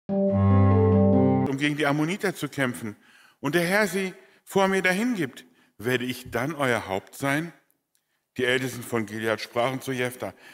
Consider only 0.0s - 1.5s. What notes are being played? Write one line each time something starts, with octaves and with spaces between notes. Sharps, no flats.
G3
G2 G3
C4
A4
G3
C3 C4